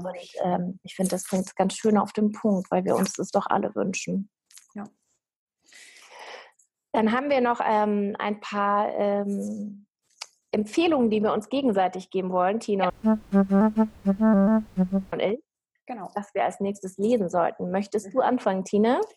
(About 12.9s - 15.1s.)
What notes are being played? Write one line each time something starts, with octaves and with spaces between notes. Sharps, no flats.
A3
G3
G3
A3
A3
G3
A3
G3
A3
F#3
G3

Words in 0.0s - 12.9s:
Und ähm, ich finde, das bringt es ganz schön auf den Punkt, weil wir uns das doch alle wünschen. Ja. Dann haben wir noch ähm, ein paar ähm, Empfehlungen, die wir uns gegenseitig geben wollen, Tina ja.